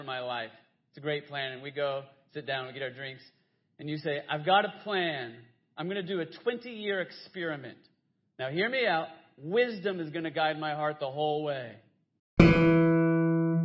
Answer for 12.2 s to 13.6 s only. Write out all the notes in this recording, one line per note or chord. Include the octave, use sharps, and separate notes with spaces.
E3